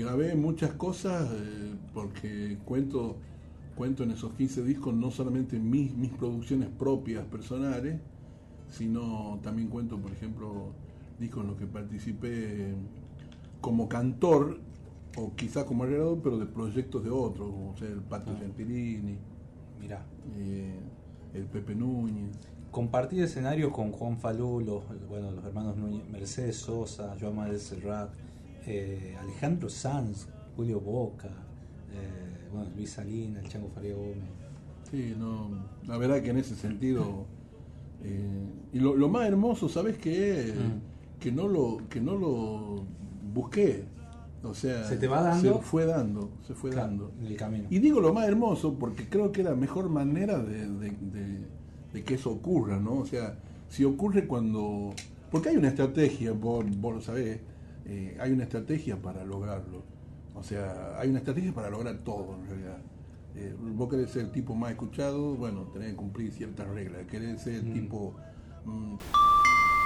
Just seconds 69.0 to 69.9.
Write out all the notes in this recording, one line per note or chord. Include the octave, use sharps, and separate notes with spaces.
D6
C7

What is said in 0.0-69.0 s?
Grabé muchas cosas eh, porque cuento, cuento en esos 15 discos no solamente mis, mis producciones propias, personales, sino también cuento, por ejemplo, discos en los que participé como cantor o quizá como arreglador, pero de proyectos de otros, como sea el Pato ah. Gentilini, Mirá. Eh, el Pepe Núñez. Compartir escenario con Juan Falú, los, bueno, los hermanos Mercedes Sosa, Joan Manuel Serrat, eh, Alejandro Sanz, Julio Boca, eh, bueno, Luis Salina, el Chango Faria Gómez. Sí, no, la verdad que en ese sentido Eh, y lo, lo más hermoso, ¿sabes qué? Mm. Que, no lo, que no lo busqué. O sea, Se te va dando. Se fue dando, se fue Claro, dando. en el camino. Y digo lo más hermoso porque creo que es la mejor manera de, de- de- de que eso ocurra, ¿no? O sea, si ocurre cuando... Porque hay una estrategia, vos, vos lo sabés, eh, hay una estrategia para lograrlo. O sea, hay una estrategia para lograr todo en realidad. Eh, vos querés ser el tipo más escuchado, bueno, tenés que cumplir ciertas reglas. Querés ser el tipo, mm,